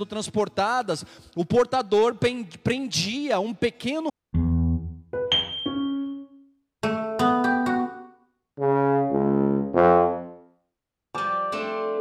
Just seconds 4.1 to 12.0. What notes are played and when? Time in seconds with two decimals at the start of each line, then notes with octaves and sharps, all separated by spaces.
4.34 E2
5.13 B4
5.32 G7
5.66 C#4
6.83 A3
7.19 B3
7.44 G4
7.66 F#4
8.59 C#3
9.11 C#2
9.74 F2
11.15 F3 G3 D6
11.52 A3 C4 D4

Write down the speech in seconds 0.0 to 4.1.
transportadas, o portador prendia um pequeno